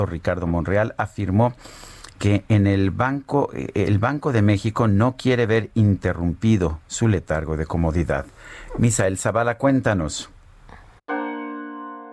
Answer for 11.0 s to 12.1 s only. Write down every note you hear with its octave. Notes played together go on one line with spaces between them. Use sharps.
A#3 D4 C5 F#5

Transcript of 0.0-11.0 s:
Ricardo Monreal, afirmó que en el banco, eh, el Banco de México no quiere ver interrumpido su letargo de comodidad. Misael Zavala, cuéntanos.